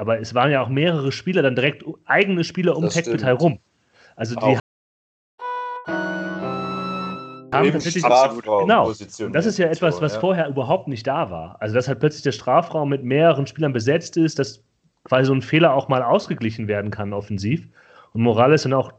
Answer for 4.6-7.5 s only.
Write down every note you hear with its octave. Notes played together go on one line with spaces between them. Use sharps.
B4
F#2 E3 D#4 F#4 F#6
C3 C4 E6